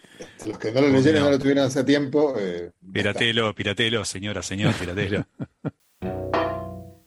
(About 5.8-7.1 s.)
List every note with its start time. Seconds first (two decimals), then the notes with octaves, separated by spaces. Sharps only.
6.02 B1 F#2
6.34 E3 F4